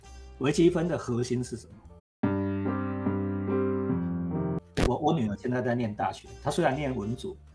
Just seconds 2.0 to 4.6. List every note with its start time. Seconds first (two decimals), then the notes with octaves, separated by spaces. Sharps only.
2.23 G2
2.65 G3 C4 G4
3.06 G2
3.47 G3 C4 G4
3.89 F2
4.31 C3 D#3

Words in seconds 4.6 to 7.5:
我我女儿现在在念大学，她虽然念文组，